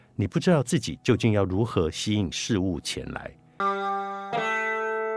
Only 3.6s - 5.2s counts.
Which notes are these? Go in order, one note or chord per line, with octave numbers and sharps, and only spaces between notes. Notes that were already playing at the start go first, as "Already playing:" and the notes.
Already playing: G3
A#3
A3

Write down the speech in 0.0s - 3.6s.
你不知道自己究竟要如何吸引事物前来，